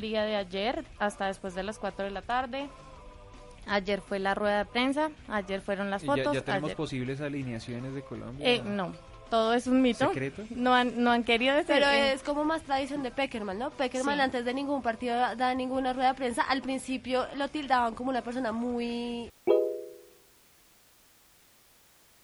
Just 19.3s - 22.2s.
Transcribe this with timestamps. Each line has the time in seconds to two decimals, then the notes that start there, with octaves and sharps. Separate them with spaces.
19.47 F4 G4 G#4 B4 D#5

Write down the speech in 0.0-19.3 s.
día de ayer, hasta después de las 4 de la tarde. Ayer fue la rueda de prensa, ayer fueron las fotos. ¿Ya, tenemos posibles alineaciones de Colombia? Eh, no, todo es un mito. ¿Secreto? No han, no han querido decir. Pero es como más tradición de Peckerman, ¿no? Peckerman antes de ningún partido da ninguna rueda de prensa. Al principio lo tildaban como una persona muy...